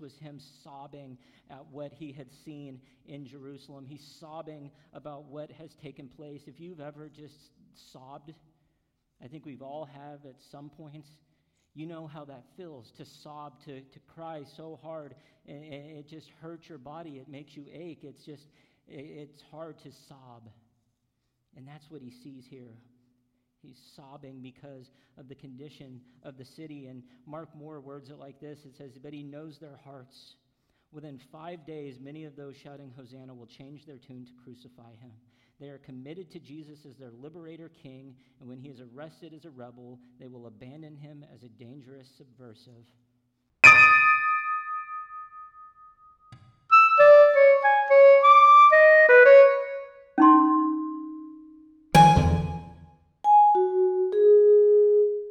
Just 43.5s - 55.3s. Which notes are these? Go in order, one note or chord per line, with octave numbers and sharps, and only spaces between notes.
D#6 A6 D7 D#7
E6
D5
C#5
G#5
C#5
D6
D#5
B4
C#5
C#4 D#4 C6
D#3 F3 G#5
E2 D3
G#5
F#4
G#4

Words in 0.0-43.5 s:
was him sobbing at what he had seen in Jerusalem. He's sobbing about what has taken place. If you've ever just sobbed, I think we've all have at some point. You know how that feels to sob, to, to cry so hard, and it just hurts your body. It makes you ache. It's just, it's hard to sob. And that's what he sees here. He's sobbing because of the condition of the city. And Mark Moore words it like this it says, But he knows their hearts. Within five days, many of those shouting Hosanna will change their tune to crucify him. They are committed to Jesus as their liberator king, and when he is arrested as a rebel, they will abandon him as a dangerous subversive.